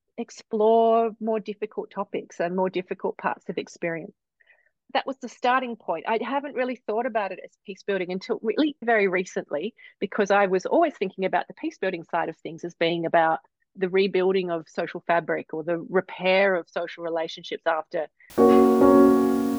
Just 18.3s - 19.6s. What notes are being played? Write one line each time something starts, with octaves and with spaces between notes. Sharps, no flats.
A#3 C#4 F#4 A#4 C#5
A#3 C#4 F#4 A#4 C#5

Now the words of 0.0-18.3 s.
explore more difficult topics and more difficult parts of experience. That was the starting point. I haven't really thought about it as peace building until really very recently, because I was always thinking about the peace building side of things as being about the rebuilding of social fabric or the repair of social relationships after